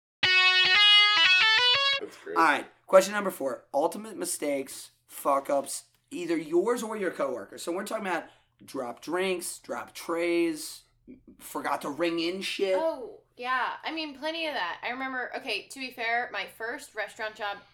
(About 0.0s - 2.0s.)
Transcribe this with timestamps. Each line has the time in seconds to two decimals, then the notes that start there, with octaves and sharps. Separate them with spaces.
0.25 F#4
0.66 F#4
0.75 G#4
1.17 E4
1.25 F#4
1.41 A4
1.59 B4
1.75 C#5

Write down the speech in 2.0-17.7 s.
That's great. All right. Question number four: ultimate mistakes, fuck ups, either yours or your coworker. So we're talking about drop drinks, drop trays, forgot to ring in shit. Oh, yeah. I mean, plenty of that. I remember, okay, to be fair, my first restaurant job,